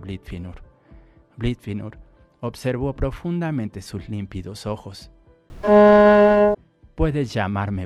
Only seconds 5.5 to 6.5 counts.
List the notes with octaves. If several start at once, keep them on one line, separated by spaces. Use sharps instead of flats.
G#3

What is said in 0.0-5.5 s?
Blitfinur. Blitfinur observó profundamente sus límpidos ojos.